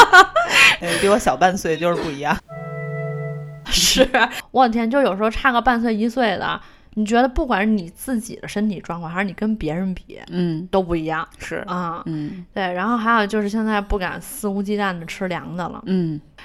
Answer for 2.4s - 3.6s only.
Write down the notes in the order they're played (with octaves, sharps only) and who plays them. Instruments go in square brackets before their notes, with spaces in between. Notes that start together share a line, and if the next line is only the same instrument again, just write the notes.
[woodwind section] D3 E3 E5